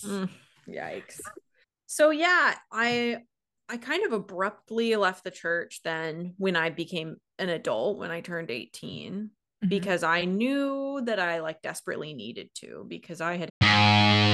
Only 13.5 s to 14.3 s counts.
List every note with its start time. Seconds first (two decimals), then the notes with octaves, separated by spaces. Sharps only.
13.62 G#2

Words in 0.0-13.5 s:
Mm, yikes. So yeah, I I kind of abruptly left the church then when I became an adult when I turned 18 Mhm. because I knew that I like desperately needed to because I had